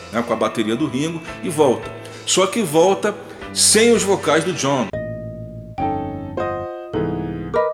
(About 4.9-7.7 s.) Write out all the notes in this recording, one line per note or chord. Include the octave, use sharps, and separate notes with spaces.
A1 A#2 D#5
G1 F2 C#4 D#4 A4 G5
F4 C5 D#5 F#5 D#6
C2 G#2 E3 B3 A4
A#4 B4 D#5 D6